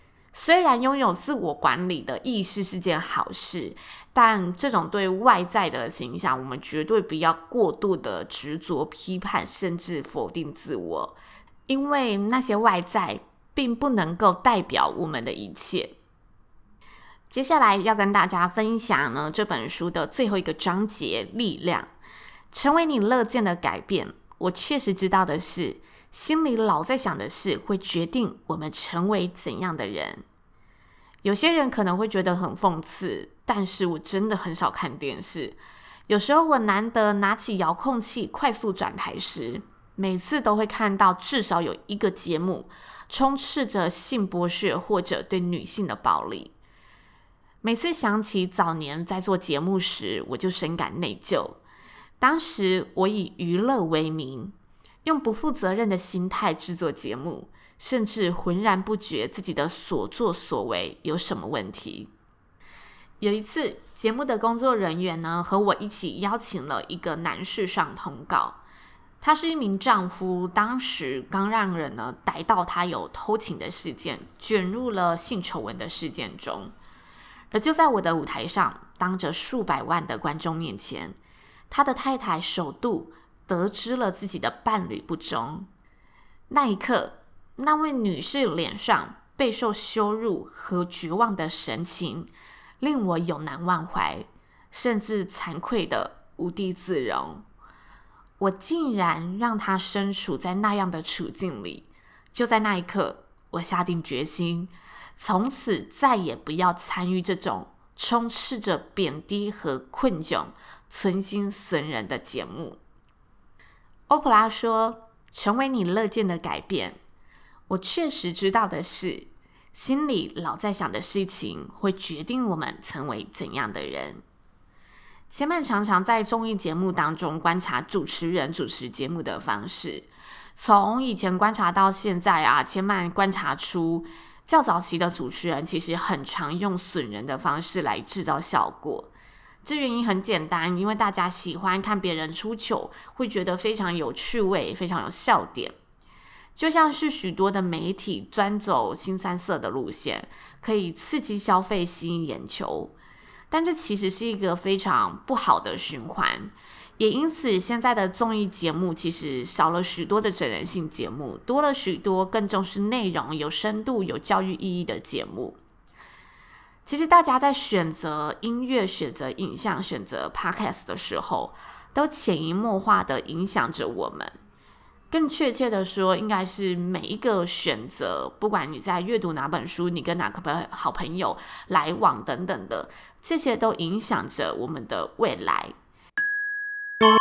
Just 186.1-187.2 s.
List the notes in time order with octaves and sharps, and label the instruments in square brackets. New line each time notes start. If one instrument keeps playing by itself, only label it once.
[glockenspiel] G#6
[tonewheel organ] A3 A4 [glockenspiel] C6 C#6 A6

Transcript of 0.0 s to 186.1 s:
虽然拥有自我管理的意识是件好事，但这种对外在的形象，我们绝对不要过度的执着、批判，甚至否定自我，因为那些外在并不能够代表我们的一切。接下来要跟大家分享呢，这本书的最后一个章节——力量，成为你乐见的改变。我确实知道的是。心里老在想的事，会决定我们成为怎样的人。有些人可能会觉得很讽刺，但是我真的很少看电视。有时候我难得拿起遥控器快速转台时，每次都会看到至少有一个节目充斥着性剥削或者对女性的暴力。每次想起早年在做节目时，我就深感内疚。当时我以娱乐为名。用不负责任的心态制作节目，甚至浑然不觉自己的所作所为有什么问题。有一次，节目的工作人员呢和我一起邀请了一个男士上通告。他是一名丈夫，当时刚让人呢逮到他有偷情的事件，卷入了性丑闻的事件中。而就在我的舞台上，当着数百万的观众面前，他的太太首度。得知了自己的伴侣不忠，那一刻，那位女士脸上备受羞辱和绝望的神情，令我永难忘怀，甚至惭愧的无地自容。我竟然让她身处在那样的处境里。就在那一刻，我下定决心，从此再也不要参与这种充斥着贬低和困窘、存心损人的节目。欧普拉说：“成为你乐见的改变。”我确实知道的是，心里老在想的事情会决定我们成为怎样的人。千曼常常在综艺节目当中观察主持人主持节目的方式，从以前观察到现在啊，千曼观察出较早期的主持人其实很常用损人的方式来制造效果。这原因很简单，因为大家喜欢看别人出糗，会觉得非常有趣味，非常有笑点。就像是许多的媒体专走新三色的路线，可以刺激消费、吸引眼球，但这其实是一个非常不好的循环。也因此，现在的综艺节目其实少了许多的整人性节目，多了许多更重视内容、有深度、有教育意义的节目。其实大家在选择音乐、选择影像、选择 podcast 的时候，都潜移默化的影响着我们。更确切的说，应该是每一个选择，不管你在阅读哪本书，你跟哪个朋好朋友来往等等的，这些都影响着我们的未来。